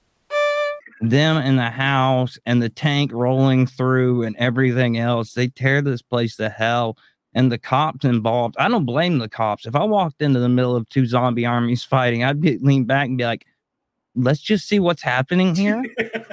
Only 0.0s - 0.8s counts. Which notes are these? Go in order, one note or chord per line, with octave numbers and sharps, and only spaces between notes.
D5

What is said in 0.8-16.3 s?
them and the house and the tank rolling through and everything else. They tear this place to hell. And the cops involved. I don't blame the cops. If I walked into the middle of two zombie armies fighting, I'd be lean back and be like, let's just see what's happening here.